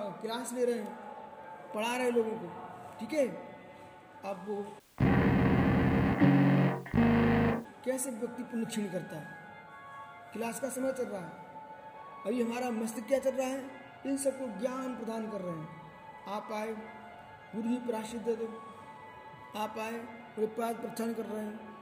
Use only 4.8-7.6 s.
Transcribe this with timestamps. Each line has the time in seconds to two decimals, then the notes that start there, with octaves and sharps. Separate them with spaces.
5.00 E1 C2 F#2
6.21 C#3 F#3 C#4 D4
6.94 G#1 A#3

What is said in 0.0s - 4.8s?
क्लास ले रहे हैं, पढ़ा रहे लोगों को, ठीक है? अब वो